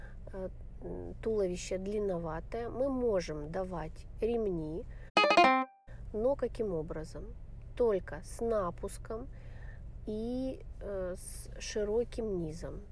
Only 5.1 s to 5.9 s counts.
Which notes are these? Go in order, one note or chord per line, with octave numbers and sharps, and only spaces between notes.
G#4
D5
G#4
F4
C4